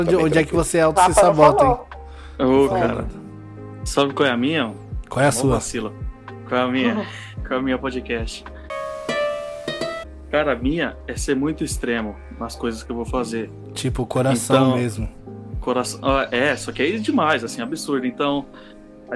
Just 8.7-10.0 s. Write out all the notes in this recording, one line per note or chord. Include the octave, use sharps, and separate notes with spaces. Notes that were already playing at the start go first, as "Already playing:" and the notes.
Already playing: C#5 D#5
D5 E5
D#5
E5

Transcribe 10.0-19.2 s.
Cara, a minha é ser muito extremo nas coisas que eu vou fazer. Tipo, coração então, mesmo. Coração. É, só que é demais, assim, absurdo. Então, a